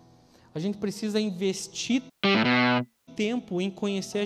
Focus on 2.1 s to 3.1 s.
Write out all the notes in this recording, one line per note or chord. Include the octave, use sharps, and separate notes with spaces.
G3
A2
B2